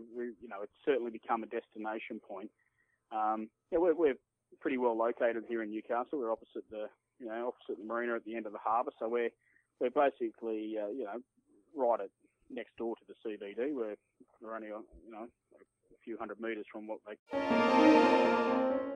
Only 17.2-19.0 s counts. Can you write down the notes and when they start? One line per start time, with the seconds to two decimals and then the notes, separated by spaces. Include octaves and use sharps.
17.33 C#4 F4 A#4 D#5 A5
17.50 A#3
17.68 C4
17.79 D#4
17.85 C#4
17.95 A#3
18.02 C4
18.25 A#3
18.47 C4
18.70 C#4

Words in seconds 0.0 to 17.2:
we you know it's certainly become a destination point. Um, yeah, we're, we're pretty well located here in Newcastle. We're opposite the you know, opposite the marina at the end of the harbour. So we're we're basically uh, you know right at next door to the CBD. We're we're only you know a few hundred metres from what they